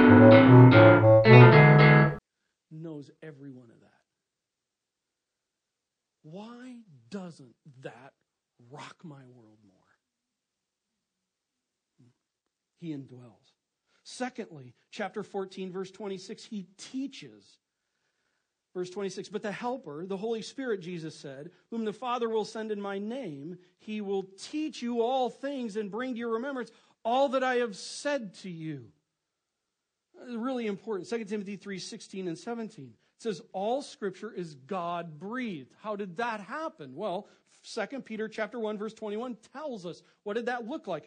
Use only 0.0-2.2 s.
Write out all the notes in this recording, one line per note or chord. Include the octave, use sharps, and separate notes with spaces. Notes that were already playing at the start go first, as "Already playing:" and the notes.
Already playing: B2 D3
G#2
A2
C3 E3
B2
A2 D3 F3
A2
B2 A3
B3
F3 A3
D3 E3 G#3
E3 G#3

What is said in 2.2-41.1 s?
knows every one of that. Why doesn't that rock my world more? Hmm. He indwells. Secondly, chapter 14, verse 26, he teaches. Verse 26, but the Helper, the Holy Spirit, Jesus said, whom the Father will send in my name, he will teach you all things and bring to your remembrance all that I have said to you. Really important. 2 Timothy 3 16 and 17. It says, all scripture is God breathed. How did that happen? Well, 2 Peter chapter 1 verse 21 tells us what did that look like?